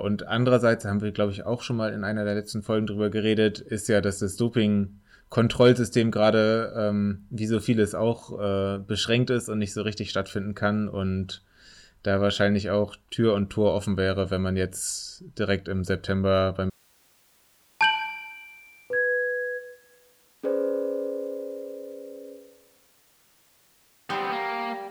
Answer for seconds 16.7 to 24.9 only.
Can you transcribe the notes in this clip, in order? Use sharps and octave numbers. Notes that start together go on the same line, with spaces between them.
A5 G6 D7 F#7
B4 G#6
C#4 G#4 B4 C5 D5
G3 B3 C4
A#3